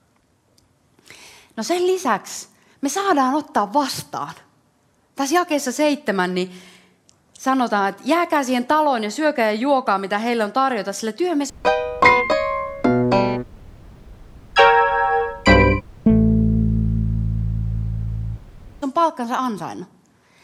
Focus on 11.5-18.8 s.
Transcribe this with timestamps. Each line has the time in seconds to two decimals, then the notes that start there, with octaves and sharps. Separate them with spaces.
11.65 B4 D#5 G5
12.02 B3 B4 C6 C7
12.30 C#5 D#5
12.84 B2 F5
13.12 G3 A3
14.56 A#4 C#5 G5 A#5 E6 G#6
15.46 B1 G2 C5 B5 D7
16.06 A1 A3